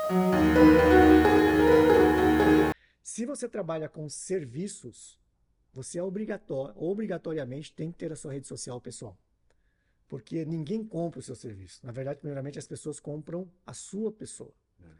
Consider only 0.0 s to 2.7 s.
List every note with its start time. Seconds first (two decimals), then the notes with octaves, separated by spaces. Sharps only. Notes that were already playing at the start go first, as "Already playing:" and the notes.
Already playing: D#5
0.09 F#3
0.32 D#2
0.55 D#3 B4
0.79 D#2
0.90 F#4
1.02 D#2
1.24 D#2 G#4
1.48 D#2
1.59 A#4
1.67 B4
1.72 D#2 A#4
1.90 G#4
1.94 D#2 F#4
2.17 D#2 F#4
2.40 D#3 G#4